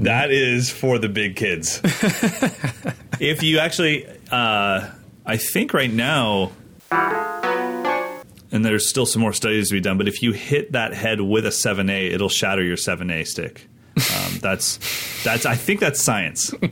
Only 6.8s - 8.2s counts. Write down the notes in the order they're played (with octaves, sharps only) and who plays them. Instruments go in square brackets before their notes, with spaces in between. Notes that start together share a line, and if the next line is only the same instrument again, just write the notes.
[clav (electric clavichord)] E3 G3 [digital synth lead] F4 [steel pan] F#5 B5
[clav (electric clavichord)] G#3 [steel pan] A4 F5
[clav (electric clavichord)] F#3 [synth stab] B3
[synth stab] D4 [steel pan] C5 G#5 C#6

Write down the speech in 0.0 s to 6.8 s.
That is for the big kids. if you actually, uh, I think right now,